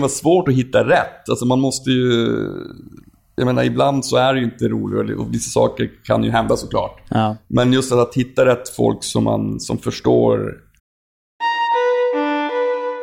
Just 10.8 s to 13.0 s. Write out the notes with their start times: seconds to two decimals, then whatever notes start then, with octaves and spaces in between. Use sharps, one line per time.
11.42 A#5
11.74 B4
12.14 D4
12.52 B4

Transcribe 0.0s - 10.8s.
vara svårt att hitta rätt. Alltså man måste ju... Jag menar, ibland så är det ju inte roligt och vissa saker kan ju hända såklart. ja. Men just att hitta rätt folk som, man, som förstår